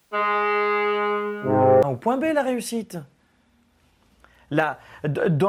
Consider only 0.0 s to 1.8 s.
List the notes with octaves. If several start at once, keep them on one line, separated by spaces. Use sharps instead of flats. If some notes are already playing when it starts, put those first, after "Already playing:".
G#3
G#2 C3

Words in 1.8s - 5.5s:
A au point B la réussite. Dans